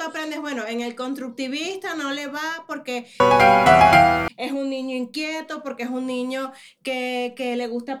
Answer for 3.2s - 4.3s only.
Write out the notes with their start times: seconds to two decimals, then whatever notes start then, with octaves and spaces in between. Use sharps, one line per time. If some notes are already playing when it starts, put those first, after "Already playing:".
Already playing: B2 G3 B4 C#5
3.31 G#5
3.40 G3 F5 G5
3.66 E2 E5 F#5
3.81 G#5
3.93 E3 F5 G5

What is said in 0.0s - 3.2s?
tú aprendes, bueno, en el constructivista no le va porque